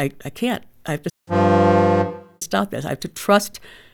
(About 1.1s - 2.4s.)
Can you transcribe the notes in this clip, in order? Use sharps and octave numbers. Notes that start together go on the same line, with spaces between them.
G2 F3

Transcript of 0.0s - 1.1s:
I, I can't. I have to